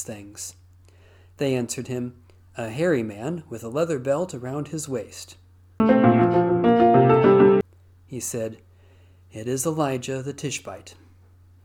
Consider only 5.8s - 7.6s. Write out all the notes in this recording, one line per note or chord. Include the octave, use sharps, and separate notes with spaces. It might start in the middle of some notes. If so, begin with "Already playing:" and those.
Already playing: A3
C4
A#2
F3
F3
F3
A#3
F4
C3
A4
G3
G3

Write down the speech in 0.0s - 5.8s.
things? They answered him, A hairy man with a leather belt around his waist.